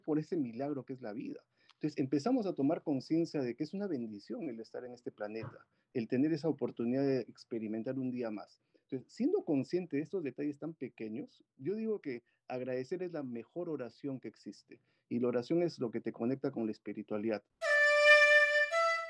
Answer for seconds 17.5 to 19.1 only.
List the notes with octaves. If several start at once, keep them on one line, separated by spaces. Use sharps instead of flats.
E5
D5
E5